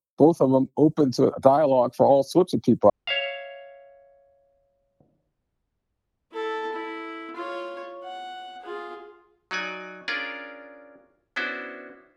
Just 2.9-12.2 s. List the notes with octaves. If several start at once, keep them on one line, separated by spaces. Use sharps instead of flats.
C#5 E5 F5
E4 A4
E4
F4 C#5
F#5
F4 G#4
F#3 D#4 D5 G#5
C#4 D4 F4 G#4 A#4 D5
B3 C#4 D4 E4 F#4 C5